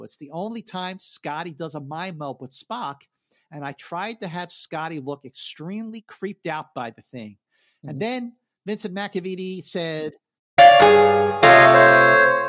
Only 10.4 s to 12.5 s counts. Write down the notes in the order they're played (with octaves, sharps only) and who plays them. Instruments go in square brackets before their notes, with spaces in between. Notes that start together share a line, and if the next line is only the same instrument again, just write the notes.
[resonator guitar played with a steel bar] C#5 D5 F5
G2 G#4
[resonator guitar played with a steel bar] C3 A3 F4 [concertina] C#5 D#5 F5
[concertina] C5 C#5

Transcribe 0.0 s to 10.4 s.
It's the only time Scotty does a mind meld with Spock, and I tried to have Scotty look extremely creeped out by the thing. And mm-hmm. then Vincent McEveety said